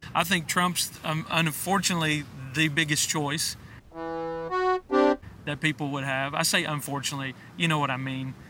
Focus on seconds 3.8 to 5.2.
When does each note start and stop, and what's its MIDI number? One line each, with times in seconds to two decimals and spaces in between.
3.92 4.47 52
4.50 4.76 66
4.92 5.12 60
4.92 5.12 62
4.92 5.12 67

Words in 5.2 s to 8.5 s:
that people would have. I say unfortunately, you know what I mean.